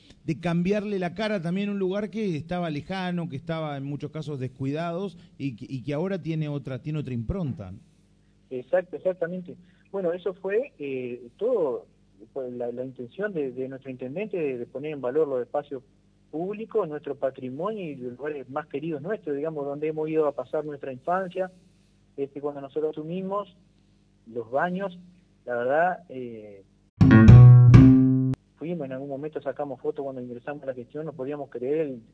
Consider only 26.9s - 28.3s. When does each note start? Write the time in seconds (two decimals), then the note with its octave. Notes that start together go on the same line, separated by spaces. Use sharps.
27.01 C3
27.10 A2
27.28 B2
27.74 C3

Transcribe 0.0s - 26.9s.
de, cambiarle la cara también a un lugar que estaba lejano, que estaba en muchos casos descuidados y, y que ahora tiene otra tiene otra impronta. Exacto, exactamente. Bueno, eso fue eh, todo la, la, intención de, de, nuestro intendente de, poner en valor los espacios públicos, nuestro patrimonio y los lugares más queridos nuestros, digamos, donde hemos ido a pasar nuestra infancia. Este, cuando nosotros asumimos los baños, la verdad, eh,